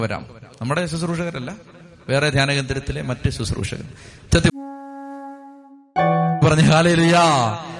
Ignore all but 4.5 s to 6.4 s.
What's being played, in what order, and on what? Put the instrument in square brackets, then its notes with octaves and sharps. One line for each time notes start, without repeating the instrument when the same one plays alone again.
[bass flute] C#4
[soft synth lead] E3 [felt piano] D5 G5 [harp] F#5 C#6 A6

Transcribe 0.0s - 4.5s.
വരാം. നമ്മുടെ ശുശ്രൂഷകരല്ല വേറെ ധ്യാനകേന്ദ്രത്തിലെ മറ്റ് ശുശ്രൂഷകർ. ചെത്തി